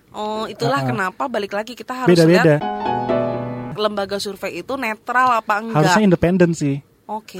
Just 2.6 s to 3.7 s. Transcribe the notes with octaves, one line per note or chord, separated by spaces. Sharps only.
G#3 F#5 G#5
A5
B2 F#5 G#5
B2 D5 E5
B2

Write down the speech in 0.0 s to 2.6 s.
Oh, itulah Heeh. kenapa balik lagi kita harus Beda-beda.